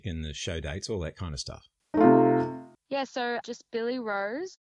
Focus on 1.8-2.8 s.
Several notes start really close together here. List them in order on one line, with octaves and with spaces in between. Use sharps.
D#4 A3 F4 C3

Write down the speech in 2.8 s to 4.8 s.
yeah, so just Billie Rose,